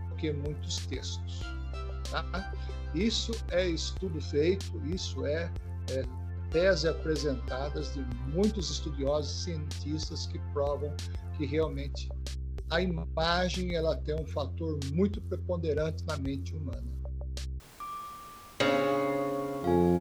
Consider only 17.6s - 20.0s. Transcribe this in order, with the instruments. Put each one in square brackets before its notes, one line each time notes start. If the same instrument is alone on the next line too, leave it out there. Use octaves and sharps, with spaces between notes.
[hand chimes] D6
[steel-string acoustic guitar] C#3 [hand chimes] B3 D4 C5
[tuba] F2 [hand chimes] F5 G#5